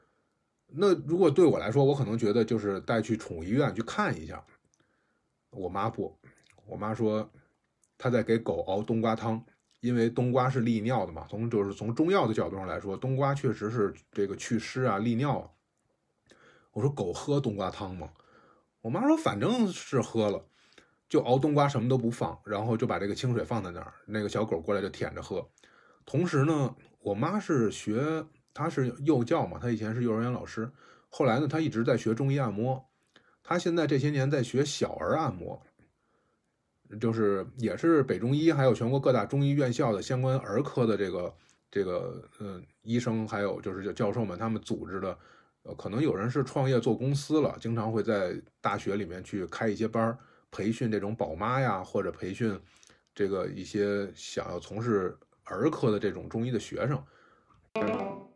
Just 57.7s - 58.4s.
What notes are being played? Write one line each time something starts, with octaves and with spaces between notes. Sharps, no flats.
A3
G#2
A3
B3
G3